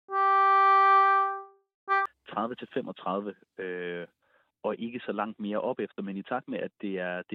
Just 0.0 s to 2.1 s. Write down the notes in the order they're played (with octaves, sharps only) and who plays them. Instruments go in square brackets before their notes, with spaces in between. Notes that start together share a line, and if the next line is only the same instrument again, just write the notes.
[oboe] G4
G4